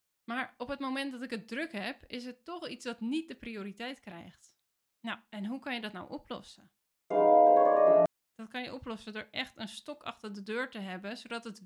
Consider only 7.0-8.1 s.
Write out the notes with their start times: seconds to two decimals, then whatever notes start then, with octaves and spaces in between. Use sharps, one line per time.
7.10 G#3 B3 D#4 F5
7.46 C5
7.56 C#5
7.65 D5
7.76 D#5
7.86 F3 A3 D4 E5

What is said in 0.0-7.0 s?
Maar op het moment dat ik het druk heb, is het toch iets dat niet de prioriteit krijgt. Nou, en hoe kan je dat nou oplossen?